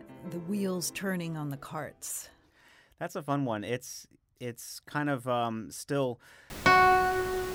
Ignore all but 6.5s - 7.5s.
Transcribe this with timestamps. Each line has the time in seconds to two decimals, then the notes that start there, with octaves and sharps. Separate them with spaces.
6.66 F#4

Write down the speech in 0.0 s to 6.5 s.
the wheels turning on the carts. That's a fun one. It's it's kind of um, still